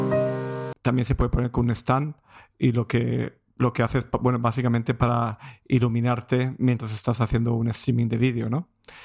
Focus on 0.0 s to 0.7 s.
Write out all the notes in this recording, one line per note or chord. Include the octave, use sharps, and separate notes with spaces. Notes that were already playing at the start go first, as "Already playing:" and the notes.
Already playing: C3 D#3 G3 C4
D#5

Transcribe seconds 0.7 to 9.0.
También se puede poner con un stand y lo que lo que hace es, bueno, básicamente para iluminarte mientras estás haciendo un streaming de vídeo, ¿no?